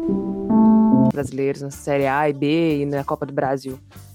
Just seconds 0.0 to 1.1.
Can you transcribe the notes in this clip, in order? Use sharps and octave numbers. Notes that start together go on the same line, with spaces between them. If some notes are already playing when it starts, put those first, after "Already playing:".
Already playing: E4
G3
A3
C3